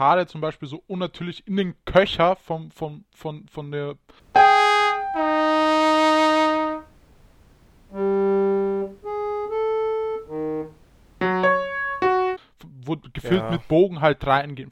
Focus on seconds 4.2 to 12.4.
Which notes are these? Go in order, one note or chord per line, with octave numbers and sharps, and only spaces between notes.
G#4 G5
D#4
G3
G#4
A4
D#3
F#3
C#5
F#4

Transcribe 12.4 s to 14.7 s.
wo gefüllt Ja. mit Bogen halt reingehen.